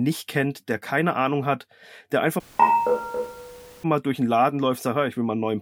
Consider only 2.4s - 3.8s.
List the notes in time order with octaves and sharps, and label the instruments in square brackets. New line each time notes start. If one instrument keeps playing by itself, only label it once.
[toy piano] A#5
B4
B4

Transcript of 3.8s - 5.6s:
mal durch den Laden läuft, sagt, ich will mal einen neuen